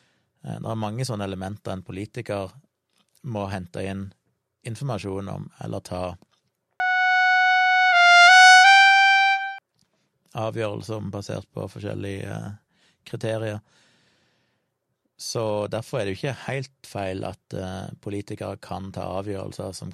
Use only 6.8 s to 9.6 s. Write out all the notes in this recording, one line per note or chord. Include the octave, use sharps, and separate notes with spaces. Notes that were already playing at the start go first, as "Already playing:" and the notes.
Already playing: F#5
F5
F#5
G5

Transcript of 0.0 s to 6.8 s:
Eh, det er mange sånne elementer en politiker må hente inn informasjon om, eller ta